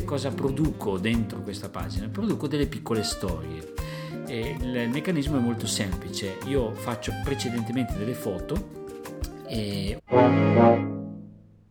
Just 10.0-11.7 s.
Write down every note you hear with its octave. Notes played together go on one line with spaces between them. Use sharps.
G#2 B2 E3 A#3 C#4 G#4
A#2